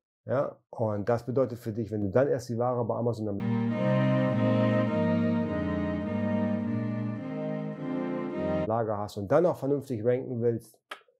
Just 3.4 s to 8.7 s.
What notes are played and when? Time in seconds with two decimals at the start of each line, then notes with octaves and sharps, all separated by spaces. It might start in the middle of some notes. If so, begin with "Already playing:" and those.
Already playing: A#2 G3 A#3
3.74 C3 G3 C4 D#4
4.32 A#2 G#3 C4 D#4
4.90 G#2 F3 A#3 D#4
5.47 F2 D3 G#3 D#4
6.04 G#2 G3 A#3 D#4
6.62 A#2 G#3 D4
7.20 D#3 G#3 C4
7.77 D3 F3 G#3 C4
8.34 F2 D#3 G3 C4 D#4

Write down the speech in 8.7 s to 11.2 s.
Lager hast und dann auch vernünftig ranken willst,